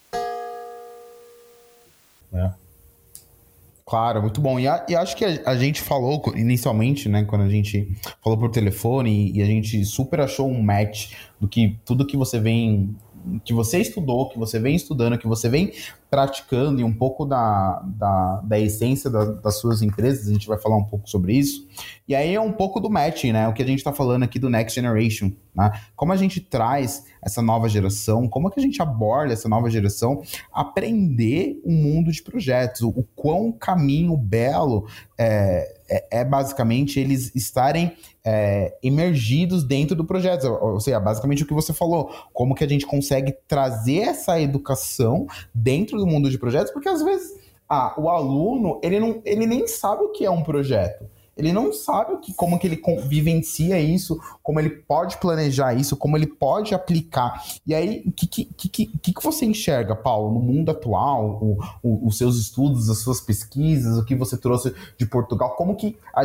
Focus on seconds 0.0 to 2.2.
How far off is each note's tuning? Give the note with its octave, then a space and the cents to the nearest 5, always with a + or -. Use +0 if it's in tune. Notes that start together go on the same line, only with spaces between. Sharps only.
A#3 +35 G#4 +0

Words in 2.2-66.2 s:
Né? Claro, muito bom. E, a, e acho que a, a, gente falou inicialmente, né, quando a gente falou por telefone, e, e, a gente super achou um match do que tudo que você vem que você estudou, que você vem estudando, que você vem praticando e um pouco da, da, da essência da, das suas empresas, a gente vai falar um pouco sobre isso. E aí é um pouco do matching, né? O que a gente está falando aqui do Next Generation. Né? Como a gente traz essa nova geração, como é que a gente aborda essa nova geração aprender o um mundo de projetos, o, o quão caminho belo é, é, é basicamente eles estarem é, emergidos dentro do projeto. Ou seja, basicamente o que você falou, como que a gente consegue trazer essa educação dentro do mundo de projetos, porque às vezes ah, o aluno ele, não, ele nem sabe o que é um projeto. Ele não sabe o que, como que ele vivencia isso, como ele pode planejar isso, como ele pode aplicar. E aí, o que, que, que, que, você enxerga, Paulo, no mundo atual, o, o, os seus estudos, as suas pesquisas, o que você trouxe de Portugal, como que a